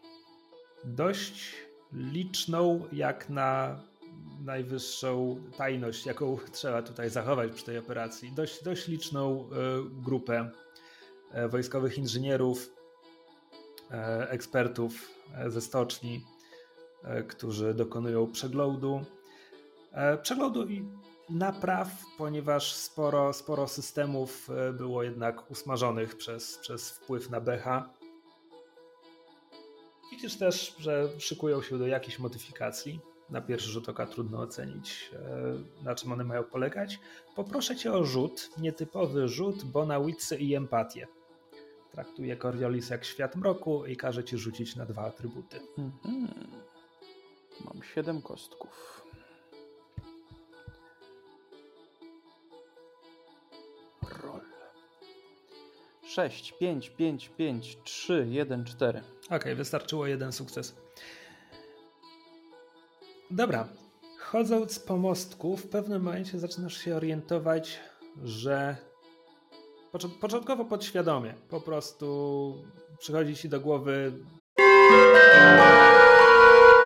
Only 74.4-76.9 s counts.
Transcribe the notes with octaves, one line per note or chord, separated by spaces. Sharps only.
G4 C5 B5
A3 B4
E5 G6 A#6
G2 D3 F3 C5 C#5
A#3 A#4 B4 G#5 D6 A#6
B5 C#6 F#6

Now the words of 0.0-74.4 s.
dość liczną, jak na najwyższą tajność, jaką trzeba tutaj zachować przy tej operacji. Dość, dość liczną y, grupę E, wojskowych inżynierów, e, ekspertów e, ze stoczni, którzy dokonują przeglądu. Przeglądu i napraw, ponieważ sporo, sporo systemów było jednak usmażonych przez, przez wpływ na BH. Widzisz też, że szykują się do jakichś modyfikacji. Na pierwszy rzut oka trudno ocenić, na czym one mają polegać. Poproszę cię o rzut, nietypowy rzut, bo na witsy i empatię. Traktuje Coriolis jak świat mroku i każe ci rzucić na dwa atrybuty. Mhm. Mam siedem kostków. 6, 5, 5, 5, 3, 1, 4. Okej, wystarczyło jeden sukces. Dobra. Chodząc po mostku, w pewnym momencie zaczynasz się orientować, że Początkowo podświadomie. Po prostu przychodzi ci do głowy,